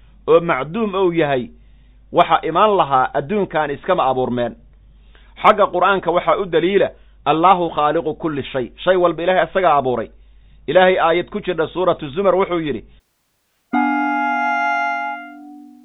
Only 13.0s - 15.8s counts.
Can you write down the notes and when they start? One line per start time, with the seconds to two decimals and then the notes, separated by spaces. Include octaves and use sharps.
13.73 B3 D4 F5 F#5 G#5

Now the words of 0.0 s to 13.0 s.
oo macduum ou yahay waxaa imaan lahaa adduunkan iskama abuurmeen. Xagga qur'aanka waxaa u daliila allaahu khaaliqu kulli shay. Shay walba ilahay isagaa abuuray ilaahay aayad ku jirta suuratu zumar wuxuu yidhi